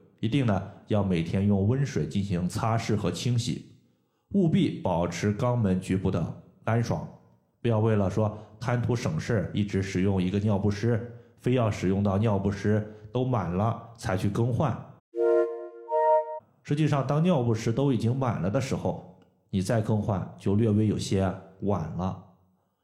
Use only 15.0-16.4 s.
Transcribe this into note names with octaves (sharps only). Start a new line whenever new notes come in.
F4 A#4 D#5
A#4 D#5 A#5